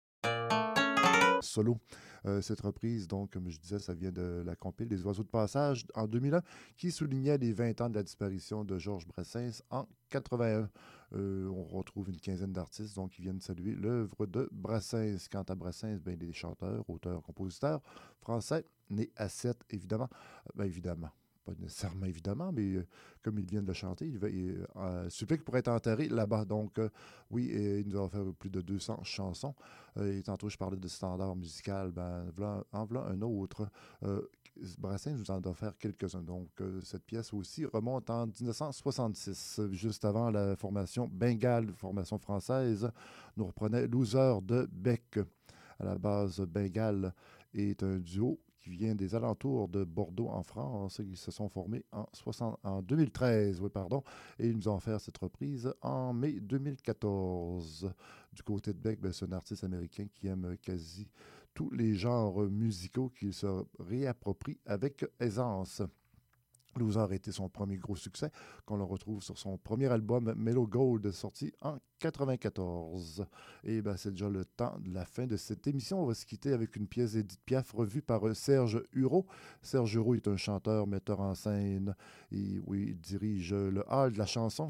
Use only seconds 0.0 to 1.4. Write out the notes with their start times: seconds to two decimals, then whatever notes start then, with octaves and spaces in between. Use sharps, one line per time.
0.24 A#2 D5
0.50 A3
0.76 C#4 C#5
0.97 G#4
1.03 F#3 A4
1.13 A#4
1.21 B4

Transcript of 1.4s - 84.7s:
solo. Euh, cette reprise, donc, comme je disais, ça vient de la compile Les Oiseaux de Passage en 2001, qui soulignait les 20 ans de la disparition de Georges Brassens en 81. Euh, on retrouve une quinzaine d'artistes donc, qui viennent saluer l'œuvre de Brassens. Quant à Brassens, ben, il est chanteur, auteur, compositeur français, né à 7, évidemment. Ben, évidemment pas nécessairement évidemment, mais euh, comme il vient de le chanter, il, va, il euh, supplique pour être enterré là-bas. Donc, euh, oui, il nous a fait plus de 200 chansons. et tantôt, je parlais de standard musical. Ben, en voilà un autre. Brassens nous en a offert quelques-uns. Donc, cette pièce aussi remonte en 1966, juste avant la formation Bengale, formation française. Nous reprenait Loser de Beck. À la base, Bengale est un duo qui vient des alentours de Bordeaux en France. Ils se sont formés en, 60, en 2013, oui, pardon, et ils nous ont fait cette reprise en mai 2014. Du côté de Beck, ben, c'est un artiste américain qui aime quasi tous les genres musicaux qu'il se réapproprie avec aisance. Loser a été son premier gros succès, qu'on le retrouve sur son premier album Mellow Gold, sorti en 94. Et ben, c'est déjà le temps de la fin de cette émission. On va se quitter avec une pièce d'Edith Piaf revue par Serge Hureau. Serge Hureau est un chanteur, metteur en scène. Et, il dirige le hall de la chanson.